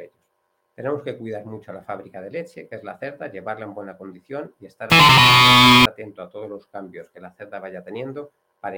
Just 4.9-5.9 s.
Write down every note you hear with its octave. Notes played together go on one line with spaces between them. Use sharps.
E3
D3
C3
B2